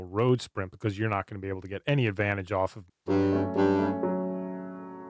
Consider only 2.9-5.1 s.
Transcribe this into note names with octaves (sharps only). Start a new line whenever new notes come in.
G2 F#3
A3 C#4
G2 F#3
A3 C#4
F#3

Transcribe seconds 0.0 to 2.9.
road sprint because you're not going to be able to get any advantage off of